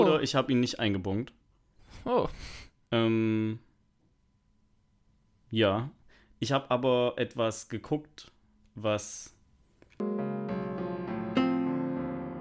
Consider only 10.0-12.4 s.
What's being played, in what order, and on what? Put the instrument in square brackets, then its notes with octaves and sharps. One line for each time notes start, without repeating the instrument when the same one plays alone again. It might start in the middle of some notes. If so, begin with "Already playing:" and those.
Already playing: [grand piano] F#3 A#3 [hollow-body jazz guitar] G#3
[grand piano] C#3
B1
F3
A2
[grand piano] F3 [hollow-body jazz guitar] C4
[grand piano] D3
D#2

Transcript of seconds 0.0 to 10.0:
Oder ich habe ihn nicht eingebongt. oh. Ähm, ja, ich habe aber etwas geguckt, was